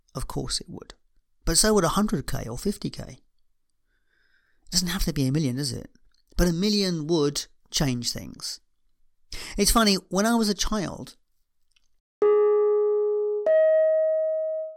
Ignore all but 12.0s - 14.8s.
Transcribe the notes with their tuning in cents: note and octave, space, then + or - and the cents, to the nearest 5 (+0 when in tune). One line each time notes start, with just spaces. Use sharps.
G#4 +10
D#5 +30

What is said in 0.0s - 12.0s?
Of course it would. But so would 100k or 50k. It doesn't have to be a million, does it? But a million would change things. It's funny, when I was a child,